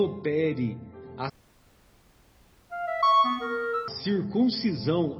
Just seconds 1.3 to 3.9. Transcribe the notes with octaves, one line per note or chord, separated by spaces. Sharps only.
F5
E5
C#6
B3
A#4
E6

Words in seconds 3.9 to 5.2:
circuncisão,